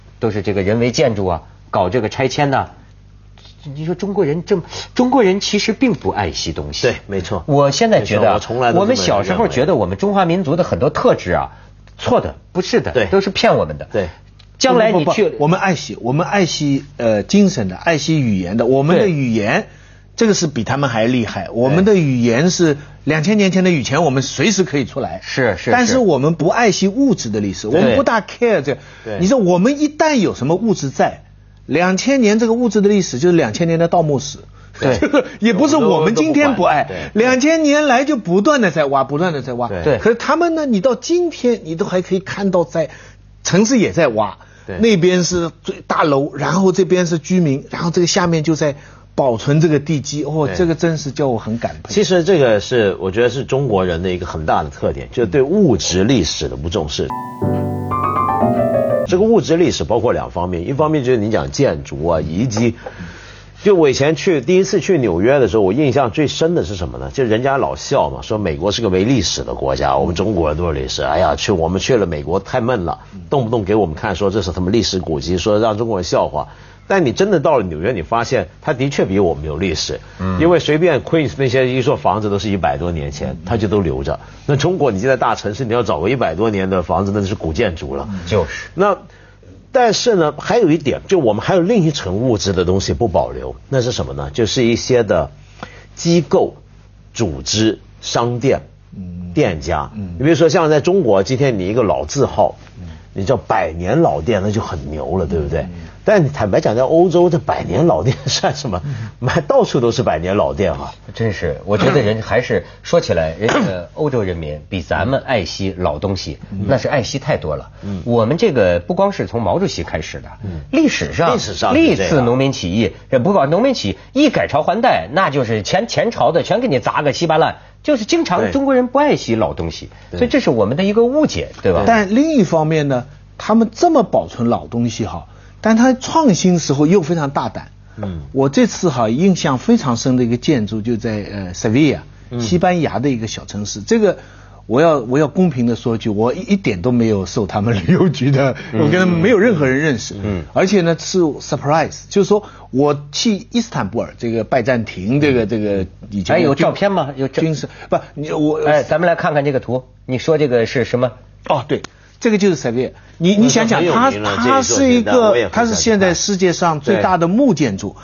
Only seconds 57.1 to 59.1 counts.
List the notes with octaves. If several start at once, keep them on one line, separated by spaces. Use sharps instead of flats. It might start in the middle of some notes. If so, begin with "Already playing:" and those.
Already playing: B2 A5 B5
G2 D3 F#3 B3
C6 D6
C#6 D#6
C6 D6
G5 A5
B1 A#2 G3 B3 D#5 F5
D5 E5
C#5 D#5
C5 D5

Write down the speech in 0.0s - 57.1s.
都是这个人为建筑啊，搞这个拆迁呢。你说中国人这么，中国人其实并不爱惜东西。对，没错。我现在觉得，我们小时候觉得我们中华民族的很多特质啊，错的，不是的，对，都是骗我们的。对，将来你去，我们爱惜，我们爱惜呃精神的，爱惜语言的。我们的语言，这个是比他们还厉害。我们的语言是两千年前的语言，我们随时可以出来。是是。但是我们不爱惜物质的历史，我们不大 care 这。对。你说我们一旦有什么物质在。两千年这个物质的历史就是两千年的盗墓史，对，也不是我们今天不爱，两千年来就不断的在挖，不断的在挖，对。可是他们呢，你到今天你都还可以看到，在城市也在挖，那边是最大楼，然后这边是居民，然后这个下面就在保存这个地基，哦，这个真是叫我很感佩。其实这个是我觉得是中国人的一个很大的特点，就是对物质历史的不重视。